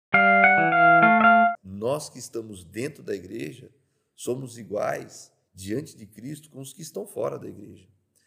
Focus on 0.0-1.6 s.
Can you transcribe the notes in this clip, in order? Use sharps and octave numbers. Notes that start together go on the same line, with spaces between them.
G3 F5
F#5
E3
F5
A3 F5
E5
F5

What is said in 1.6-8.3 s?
Nós que estamos dentro da igreja somos iguais diante de Cristo com os que estão fora da igreja.